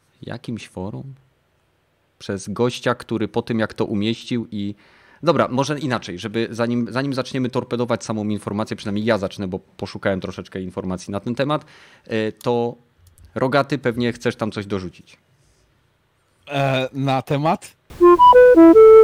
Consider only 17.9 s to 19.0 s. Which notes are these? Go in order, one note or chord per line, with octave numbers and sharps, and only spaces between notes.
F4
B5
B4
E4
A4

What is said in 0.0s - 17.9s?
jakimś forum? przez gościa, który po tym jak to umieścił i. Dobra, może inaczej, żeby zanim, zanim zaczniemy torpedować samą informację, przynajmniej ja zacznę, bo poszukałem troszeczkę informacji na ten temat, e, to Rogaty pewnie chcesz tam coś dorzucić. E, na temat?